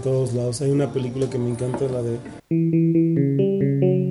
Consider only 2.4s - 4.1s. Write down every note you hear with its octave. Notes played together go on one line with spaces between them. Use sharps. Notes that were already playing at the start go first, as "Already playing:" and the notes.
E3
E3
E3
C#3
G3
C#3
F#3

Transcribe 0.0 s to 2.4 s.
todos lados. Hay una película que me encanta, la de